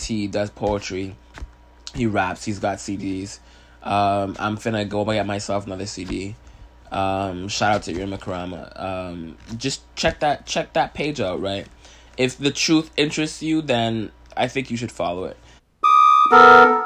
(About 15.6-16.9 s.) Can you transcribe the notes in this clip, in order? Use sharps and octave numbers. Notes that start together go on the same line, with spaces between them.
D6 D#6
B3 A4 A#4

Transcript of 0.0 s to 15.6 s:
He does poetry. He raps. He's got CDs. Um, I'm finna go get myself another CD. Um, shout out to Irma Karama. Um, just check that check that page out, right? If the truth interests you, then I think you should follow it